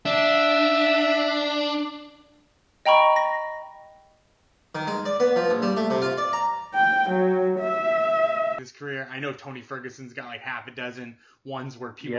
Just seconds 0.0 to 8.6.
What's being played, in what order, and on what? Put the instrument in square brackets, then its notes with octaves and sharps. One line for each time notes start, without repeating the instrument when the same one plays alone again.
[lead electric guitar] D4 [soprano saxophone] E5
[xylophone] D#5 G5 A#5 B5 C#6
A#6
[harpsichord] D#3
G#3
D5
B3
F3
A#1
G3
A3
C3
F4
D5
A#5
[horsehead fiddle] G5
F#3
E5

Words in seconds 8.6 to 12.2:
his career. I know Tony Ferguson's got like half a dozen ones where people